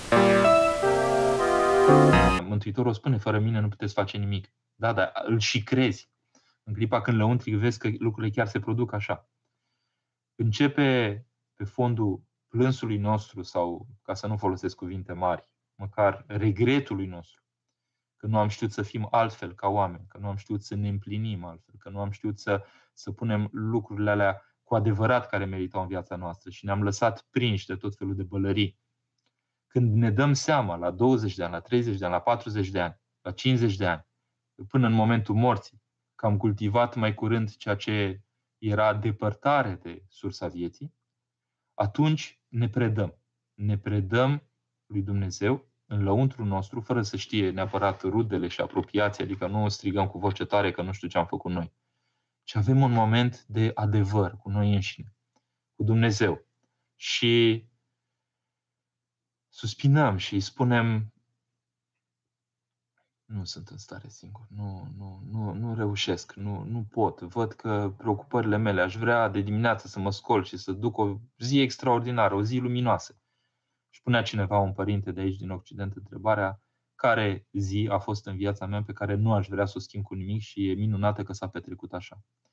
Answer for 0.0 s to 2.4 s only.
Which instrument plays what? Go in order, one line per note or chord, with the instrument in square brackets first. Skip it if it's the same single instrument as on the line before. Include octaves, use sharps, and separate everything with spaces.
[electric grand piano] A#2 G3 [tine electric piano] D5
[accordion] E4 [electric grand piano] E5 [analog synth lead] E6
[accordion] C3 A#3 [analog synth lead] G4
[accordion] B3 F4 D#5
[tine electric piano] D3 C4 F#4
[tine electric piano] A#1 [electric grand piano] F#2 [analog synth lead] D#6